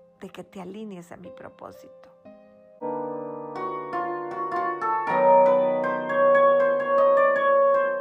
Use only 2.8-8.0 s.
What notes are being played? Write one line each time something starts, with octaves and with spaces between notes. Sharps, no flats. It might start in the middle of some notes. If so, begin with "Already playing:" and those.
Already playing: D3 G3 A#3 D#4 B4
F#4
F4
F#4
F4 F#4
A4
D#3 F#3 B3 D#4 A#4
B4
C5
C#5
C#5
C5
C#5
D#5
D5
C#5
C5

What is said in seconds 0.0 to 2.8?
de que te alinees a mi propósito.